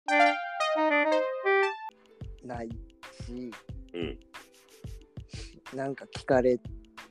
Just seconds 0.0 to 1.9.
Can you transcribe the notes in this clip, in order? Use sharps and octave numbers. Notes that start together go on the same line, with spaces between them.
D4 G5
F5
G5
D#5
D#4
D4
D#4
C5
G4
A5